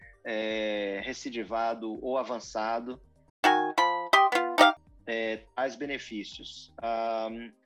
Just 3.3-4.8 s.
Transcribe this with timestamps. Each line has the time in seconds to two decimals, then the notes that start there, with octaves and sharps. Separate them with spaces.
3.44 D#3 F#4 G#5
3.78 F3 B5
4.13 G4 D#5 G5 C6
4.32 B3 F4
4.58 D#4 G4 D#5 F5